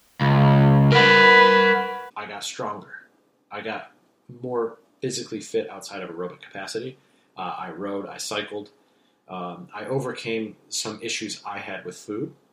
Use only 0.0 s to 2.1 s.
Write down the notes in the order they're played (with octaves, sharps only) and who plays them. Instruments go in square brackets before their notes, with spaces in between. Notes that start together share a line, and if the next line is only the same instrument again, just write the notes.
[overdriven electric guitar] C#2
[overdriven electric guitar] A#4 F#5 [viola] B4